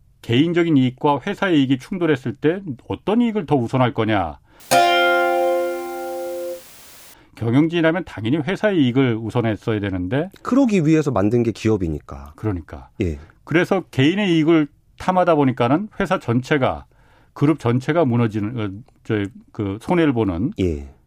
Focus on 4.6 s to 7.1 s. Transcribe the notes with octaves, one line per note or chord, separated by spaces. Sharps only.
C4 F4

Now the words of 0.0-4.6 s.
개인적인 이익과 회사의 이익이 충돌했을 때 어떤 이익을 더 우선할 거냐.